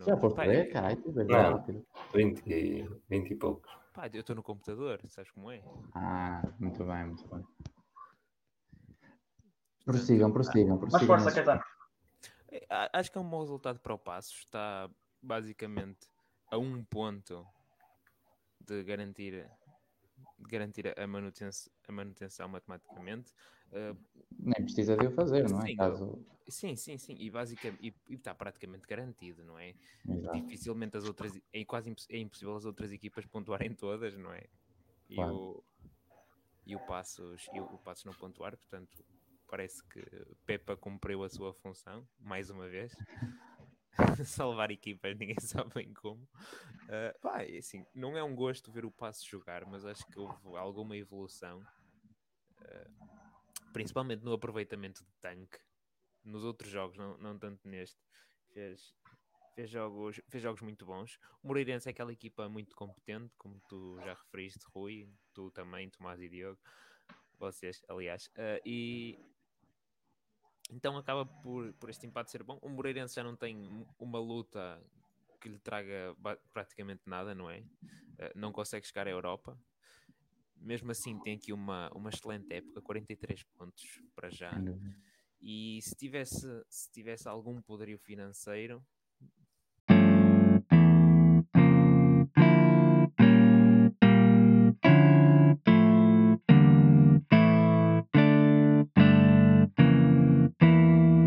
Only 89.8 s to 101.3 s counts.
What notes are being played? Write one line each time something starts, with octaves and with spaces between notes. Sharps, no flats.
G2 F3 A3 C#4
E2 E3 A3
F2 C#3 F3 A#3
D3 F3 A#3 E4
A#2 G3 A#3 C#4
A#2 G3 A#3
D3 F3 C#4 E4
A2 F3 A3 E4
E2 D3 G3 A#3
A2 E3 A3 E4
D3 A3 D4
G2 D3 A3 D4
F2 C#3 E3 A#3
E2 E3 A#3 E4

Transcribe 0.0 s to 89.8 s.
Já foste ver, caralho, tu não, 20, 20 e poucos. Pá, eu estou no computador, sabes como é? Ah, muito bem, muito bem. Prossigam, prossigam, prossigam. Mas força, Caetano. Acho que é um bom resultado para o Passo. Está basicamente a um ponto de garantir garantir a manutenção, a manutenção matematicamente. Uh, Nem precisa de o fazer, não é? Sim, Caso... sim, sim, sim. E, basicamente, e, está praticamente garantido, não é? Exato. Dificilmente as outras, é quase é impossível as outras equipas pontuarem todas, não é? E, claro. o, e o Passos, e o, o Passos não pontuar, portanto, parece que Pepa cumpriu a sua função, mais uma vez. salvar equipas, ninguém sabe bem como. Uh, pá, assim, não é um gosto ver o passo jogar, mas acho que houve alguma evolução, uh, principalmente no aproveitamento de tanque. Nos outros jogos, não, não tanto neste, fez, fez, jogos, fez jogos muito bons. O Moreirense é aquela equipa muito competente, como tu já referiste, Rui, tu também, Tomás e Diogo, vocês, aliás, uh, e então acaba por, por este empate ser bom. O Moreirense já não tem uma luta que lhe traga praticamente nada, não é? Uh, não consegue chegar à Europa. Mesmo assim, tem aqui uma, uma excelente época, 43 pontos para já. E se tivesse, se tivesse algum poderio financeiro,